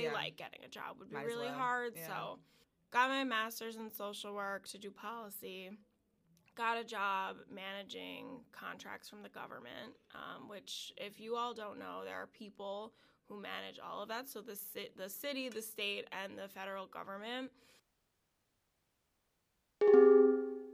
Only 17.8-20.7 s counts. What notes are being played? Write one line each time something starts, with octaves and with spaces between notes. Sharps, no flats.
G#4
G4
C4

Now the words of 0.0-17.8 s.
Yeah. Like getting a job would be Might really well. hard. Yeah. So got my master's in social work to do policy. Got a job managing contracts from the government, um, which, if you all don't know, there are people who manage all of that. So the ci- the city, the state, and the federal government